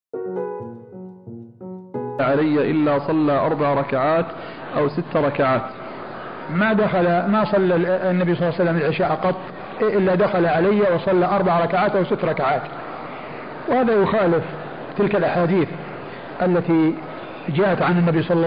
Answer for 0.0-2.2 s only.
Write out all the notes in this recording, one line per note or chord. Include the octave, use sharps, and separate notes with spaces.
F#4 A#4
F#3
G#4 B4
A#2
F#3
A#2
F#3
B2 G#4 B4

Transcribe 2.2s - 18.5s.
علي إلا صلى أربع ركعات أو ست ركعات. ما دخل ما صلى النبي صلى الله عليه وسلم العشاء قط إلا دخل علي وصلى أربع ركعات أو ست ركعات. وهذا يخالف تلك الأحاديث التي جاءت عن النبي صلى